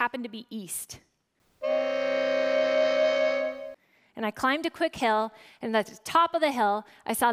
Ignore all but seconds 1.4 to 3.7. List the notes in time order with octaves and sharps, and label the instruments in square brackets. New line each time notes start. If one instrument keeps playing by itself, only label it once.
[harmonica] C4 C#5 D#5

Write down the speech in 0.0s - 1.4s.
happened to be east.